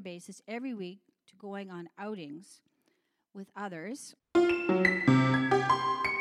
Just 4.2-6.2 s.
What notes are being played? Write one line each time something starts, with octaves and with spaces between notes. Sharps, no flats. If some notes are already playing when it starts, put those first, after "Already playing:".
F4
E7
F#3
B6
C3
G#6
G4
C6
C#7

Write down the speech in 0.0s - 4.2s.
basis every week to going on outings with others